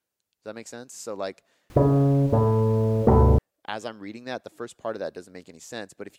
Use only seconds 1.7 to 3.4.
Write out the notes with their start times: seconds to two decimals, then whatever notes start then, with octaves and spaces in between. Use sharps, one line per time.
1.76 C#3
2.32 A2
3.07 C#2 G2 B2 A3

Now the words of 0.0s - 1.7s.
Does that make sense? So, like,